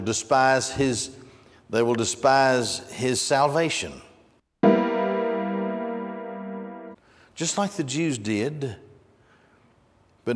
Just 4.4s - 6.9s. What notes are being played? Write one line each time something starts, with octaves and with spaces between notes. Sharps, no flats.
G3 A#3 B3 E4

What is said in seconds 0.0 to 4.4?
despise his, they will despise his salvation.